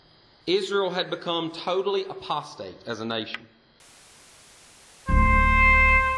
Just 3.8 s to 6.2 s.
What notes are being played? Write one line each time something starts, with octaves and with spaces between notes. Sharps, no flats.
D1 D2 C5